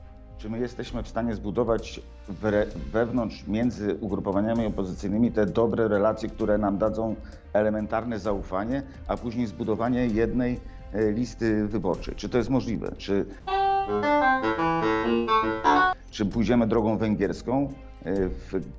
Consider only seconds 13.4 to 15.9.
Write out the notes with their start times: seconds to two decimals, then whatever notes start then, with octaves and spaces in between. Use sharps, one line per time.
13.47 G4
13.87 G#2
14.02 D4
14.21 C4
14.42 A2
14.58 E3
14.81 A2
15.04 A#2
15.27 A3
15.42 A2
15.64 D2
15.75 F#4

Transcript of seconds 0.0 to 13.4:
Czy my jesteśmy w stanie zbudować wewnątrz, między ugrupowaniami opozycyjnymi te dobre relacje, które nam dadzą elementarne zaufanie, a później zbudowanie jednej e, listy wyborczej? Czy to jest możliwe? Czy,